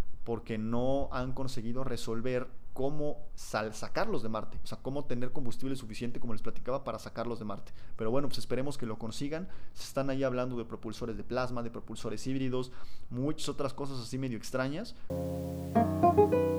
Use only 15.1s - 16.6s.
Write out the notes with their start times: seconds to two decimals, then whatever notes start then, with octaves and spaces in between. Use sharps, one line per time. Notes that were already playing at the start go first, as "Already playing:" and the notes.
Already playing: F2 C#3
15.75 F#2 D#3 A#3
16.03 F4
16.17 G#4
16.32 B4